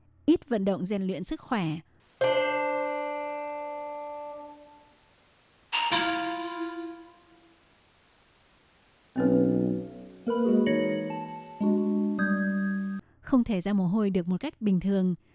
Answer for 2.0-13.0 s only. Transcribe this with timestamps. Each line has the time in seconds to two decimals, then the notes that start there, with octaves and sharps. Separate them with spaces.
2.21 D4 C5
5.73 A#5
5.92 E4 F4
9.16 B1 C4 C#4 B4
10.27 A#3 A#4 B4 B5
10.45 G#3 F#4 G#4
10.66 E3 D#4 C#5 A#6 C#7 F#7
11.10 A5
11.61 G#3 D4 F#4
12.18 G3 D#6 G6 G#6